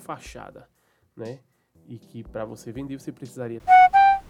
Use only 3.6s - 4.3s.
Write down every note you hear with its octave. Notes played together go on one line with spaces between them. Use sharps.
F#5
G5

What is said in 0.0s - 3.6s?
fachada, né? E que para você vender você precisaria